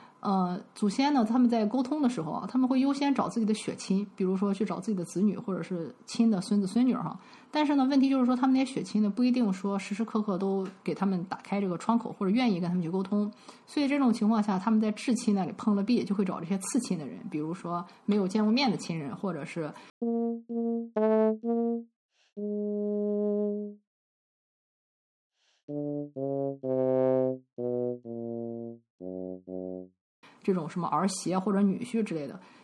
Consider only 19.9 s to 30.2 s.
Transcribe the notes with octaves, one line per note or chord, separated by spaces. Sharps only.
A#3
A#3
A3
A#3
G#3
D3
C#3
C3
B2
A#2
F#2
F#2